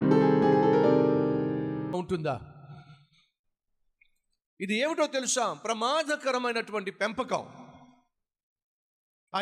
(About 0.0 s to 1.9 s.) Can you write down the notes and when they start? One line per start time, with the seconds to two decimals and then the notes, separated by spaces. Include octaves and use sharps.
0.01 C3 D#3 G3 C4
0.11 A4
0.21 G#4
0.42 C3 D#3 G3 C4 G#4
0.52 G#4
0.63 A4
0.73 A#4
0.83 C3 D#3 G3 C4 D5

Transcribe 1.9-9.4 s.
ఉంటుందా? ఇది ఏమిటో తెలుసా? ప్రమాదకరమైనటువంటి పెంపకం. ఆ